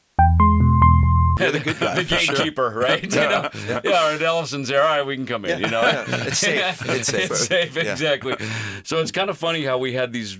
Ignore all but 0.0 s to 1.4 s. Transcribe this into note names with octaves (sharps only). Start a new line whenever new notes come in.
E2 G5
G#3 C6
B2
E2 C6
E2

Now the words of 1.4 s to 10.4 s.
You're the good guy, the for sure. gatekeeper, right? You know, yeah. or Ellefson's there. All right, we can come in. You know, Yeah, it's safe. It's safe. it's safe, Yeah. exactly. So it's kind of funny how we had these.